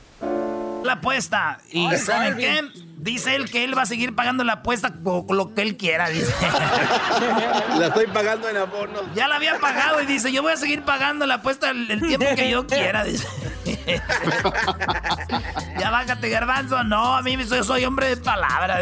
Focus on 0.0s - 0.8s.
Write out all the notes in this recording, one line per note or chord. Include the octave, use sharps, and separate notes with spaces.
A3 D4 F4 C#5 F#5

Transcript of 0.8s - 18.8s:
la apuesta. ¿Y saben qué? Dice él que él va a seguir pagando la apuesta con lo que él quiera, dice. La estoy pagando en abono. Ya la había pagado y dice, yo voy a seguir pagando la apuesta el, tiempo que yo quiera, dice. ya bájate, garbanzo. No, a mí soy, soy hombre de palabra,